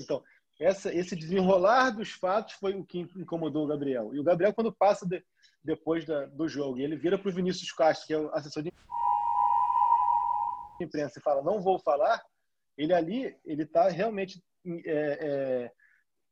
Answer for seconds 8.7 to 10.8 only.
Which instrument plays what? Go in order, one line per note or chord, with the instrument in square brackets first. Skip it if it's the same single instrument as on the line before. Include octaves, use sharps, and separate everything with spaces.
[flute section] G#5 A#5 B5